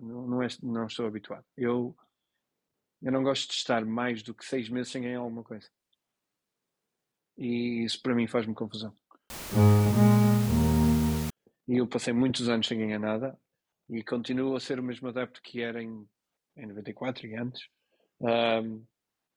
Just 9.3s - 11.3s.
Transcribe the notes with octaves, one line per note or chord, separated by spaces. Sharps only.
G#2 G#3
A#2 G#3
D#2 A#3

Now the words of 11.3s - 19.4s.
E eu passei muitos anos sem ganhar nada e continuo a ser o mesmo adepto que era em, em 94 e antes. Ahm,